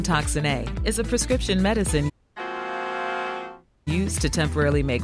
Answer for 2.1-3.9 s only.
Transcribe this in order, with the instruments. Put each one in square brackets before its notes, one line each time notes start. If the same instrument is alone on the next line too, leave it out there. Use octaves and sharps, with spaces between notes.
[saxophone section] F3 G#3 A#3 C4 F4 F#4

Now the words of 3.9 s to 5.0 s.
used to temporarily make